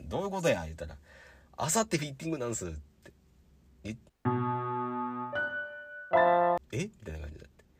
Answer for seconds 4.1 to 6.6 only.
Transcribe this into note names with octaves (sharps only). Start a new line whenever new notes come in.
B2
D5 F#6
F3 E5 B5 A6